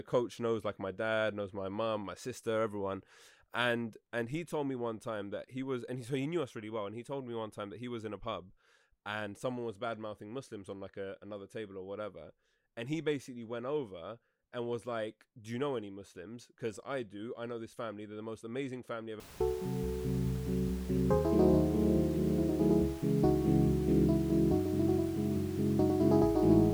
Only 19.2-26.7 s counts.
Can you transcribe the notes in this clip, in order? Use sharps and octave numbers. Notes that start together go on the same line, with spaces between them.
C2 F#4 A4
C3 F#3
C2
C3 F#3
C2
C3 F#3
C2
C3 F#3
D#2 G#4 C5
E4 G#4
D#3 F#3 A3
D#4 F#4
D#2 D#4
D#3 F#3 A3
D#2
D#3 F#3 A3
D#2 E4
D#4 F#4
D#3 F#3 A3 E4 G#4
E4 G#4
C#2
C#3 E3 G#3
C#2 D#4 F#4
C#3 E3 G#3
C#2
C#3 E3 G#3
C#2 E4
C#3 E3 G#3 E4
F#2 D#4 F#4
D#4 F#4
C#3 G#3
E4
F#4
F#2 E4
C#3 G#3
F#2
C#3 G#3
F#2 D#4 F#4
D#4 F#4
C#3 G#3 E4
E4 G#4
A1 E4 G#4
D#4 F#4
A2 E3 G#3
E4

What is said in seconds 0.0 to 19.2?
coach knows like my dad knows my mom, my sister, everyone and and he told me one time that he was and he, so he knew us really well and he told me one time that he was in a pub and someone was bad mouthing muslims on like a, another table or whatever and he basically went over and was like do you know any muslims? Because i do. I know this family. They're the most amazing family i've